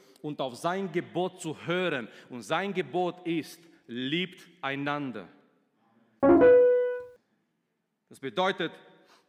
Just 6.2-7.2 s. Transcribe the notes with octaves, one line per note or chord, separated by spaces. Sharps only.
C#4
F4
E4
B4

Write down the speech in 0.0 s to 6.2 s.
und auf sein Gebot zu hören. Und sein Gebot ist, liebt einander.